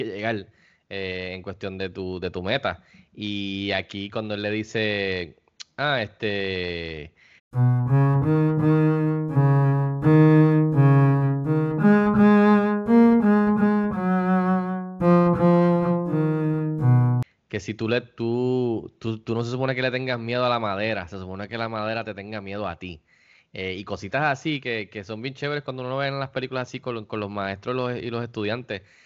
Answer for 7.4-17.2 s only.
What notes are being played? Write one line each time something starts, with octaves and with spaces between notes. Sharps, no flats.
B2
C#3
D#3
D#3
C#3
D#3
C#3
D#3
G#3
G#3
A#3
G#3
G#3
F#3
F3
F3
D#3
B2